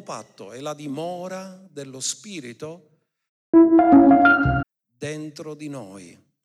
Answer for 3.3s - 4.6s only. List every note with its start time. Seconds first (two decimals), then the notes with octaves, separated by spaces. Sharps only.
3.54 E4
3.79 F5
3.93 C#4
4.11 F5
4.25 F6
4.45 C2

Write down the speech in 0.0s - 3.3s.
patto, è la dimora dello spirito